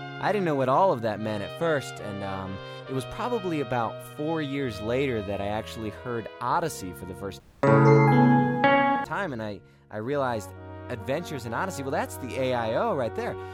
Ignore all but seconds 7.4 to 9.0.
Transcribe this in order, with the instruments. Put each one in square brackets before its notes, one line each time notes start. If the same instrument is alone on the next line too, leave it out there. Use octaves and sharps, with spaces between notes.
[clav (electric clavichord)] A2 C#3 [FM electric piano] C#5
[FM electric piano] A4 C7
B3 G#5
[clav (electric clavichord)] C#4